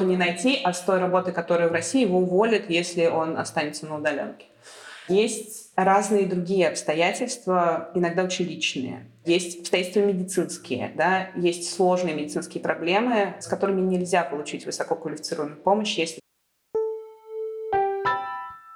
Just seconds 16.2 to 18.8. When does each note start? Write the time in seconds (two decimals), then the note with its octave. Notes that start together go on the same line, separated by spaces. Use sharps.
16.75 A4
17.73 G4 G5
18.05 B5 E6 A6